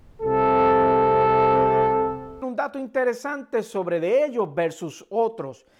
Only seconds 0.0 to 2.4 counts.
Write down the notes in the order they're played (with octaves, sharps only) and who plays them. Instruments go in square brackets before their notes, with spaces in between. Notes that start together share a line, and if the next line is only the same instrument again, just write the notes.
[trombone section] C2 C3 A4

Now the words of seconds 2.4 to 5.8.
un dato interesante sobre de ellos versus otros.